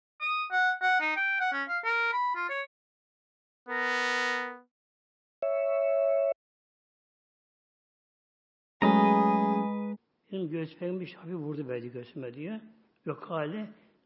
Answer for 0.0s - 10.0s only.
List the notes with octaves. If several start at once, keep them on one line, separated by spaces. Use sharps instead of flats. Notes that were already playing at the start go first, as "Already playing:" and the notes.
D#6
F#5
F#5
D#4
G5
F#5
C#4
F5
A#4
B5
F4
C#5
B3 A#4
C#5 E5
F#3 G#3 A3 C#4 G#4 B4 D#5 A#5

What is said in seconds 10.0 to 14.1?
Benim göğsüme bir hafif vurdu belki göğsüme diyor. Ve kale